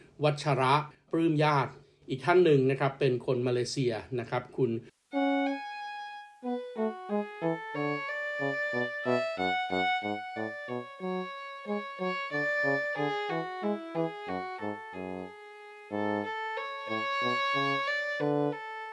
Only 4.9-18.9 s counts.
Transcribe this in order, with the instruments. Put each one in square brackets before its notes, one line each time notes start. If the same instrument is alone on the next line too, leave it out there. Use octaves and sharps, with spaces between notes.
[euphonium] C#4 [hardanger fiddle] F#5
[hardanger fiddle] G#5
[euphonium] B3 [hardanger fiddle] B4
[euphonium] A3 [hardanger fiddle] F#4
[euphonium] G#3 [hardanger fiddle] G#4
[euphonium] E3 [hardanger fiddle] A4
[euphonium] D3 [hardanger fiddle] C#5
[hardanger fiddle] D5
[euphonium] C#3
B2
[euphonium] B2 [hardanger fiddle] E5
[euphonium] F#2 [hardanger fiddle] F#5
[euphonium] F#2 [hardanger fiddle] F#5
[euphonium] G#2 [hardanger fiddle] F#5
[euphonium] A2 [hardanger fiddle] D5
[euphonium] B2 [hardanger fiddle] C#5
[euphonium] F#3 [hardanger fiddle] C#5
[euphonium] G#3 [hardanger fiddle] C#5
[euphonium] F#3 [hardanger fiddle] C#5
[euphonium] D3 [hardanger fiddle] D5
[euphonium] C#3
[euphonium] D3 [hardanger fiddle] G#4
[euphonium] E3 [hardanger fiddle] F#4
[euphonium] G#3 [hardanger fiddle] E4
[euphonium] E3 [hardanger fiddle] G#4
[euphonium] F#2 [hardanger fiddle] F#4
[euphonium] G#2 [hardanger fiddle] A4
[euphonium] F#2 [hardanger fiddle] G#4
[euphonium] G#2 [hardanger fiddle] A4
[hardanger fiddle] A4
C#5
[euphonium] A2 [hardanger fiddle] C#5
[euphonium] B2
C#3
[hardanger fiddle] D5
[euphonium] D3 [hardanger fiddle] B4
[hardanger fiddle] A4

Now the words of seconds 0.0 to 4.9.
วัชระปลื้มญาติอีกท่านหนึ่งนะครับเป็นคนมาเลเซียนะครับคุณ